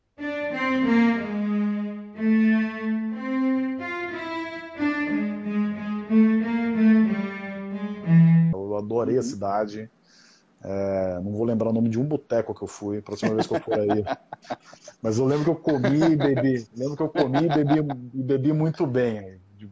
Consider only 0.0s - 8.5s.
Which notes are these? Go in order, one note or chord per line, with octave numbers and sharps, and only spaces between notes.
D4
C4
A#3
G#3
A3
C4
F4
E4
D4
G#3
G#3
G#3
A3
A#3
A3
G3
G#3
E3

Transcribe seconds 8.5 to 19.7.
Eu adorei uhum. a cidade. É, não vou lembrar o nome de um boteco que eu fui, próxima vez que eu for aí. Mas eu lembro que eu comi e bebi. Lembro que eu comi e bebi, e bebi muito bem.